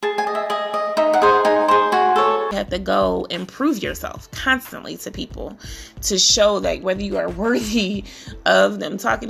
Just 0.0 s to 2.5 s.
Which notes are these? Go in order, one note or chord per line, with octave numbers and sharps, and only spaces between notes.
G#4 A5
G#5
D#5
E5
G#4 D#5
D#5
D#4 E5
F#5
G#4 C5
D#4 G#5
G#4 C5
F#4 G#5
A4 C#5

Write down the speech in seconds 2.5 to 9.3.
have to go and prove yourself constantly to people to show like whether you are worthy of them talking